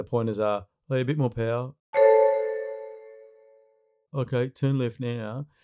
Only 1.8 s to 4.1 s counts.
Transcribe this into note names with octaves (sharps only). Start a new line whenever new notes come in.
A4 C5 C#5 A5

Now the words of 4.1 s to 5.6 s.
Okay, turn left now,